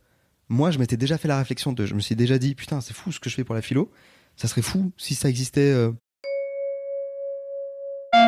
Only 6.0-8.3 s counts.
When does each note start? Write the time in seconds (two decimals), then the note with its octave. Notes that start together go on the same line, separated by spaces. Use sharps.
6.24 C#5
8.13 A#3 E5 F5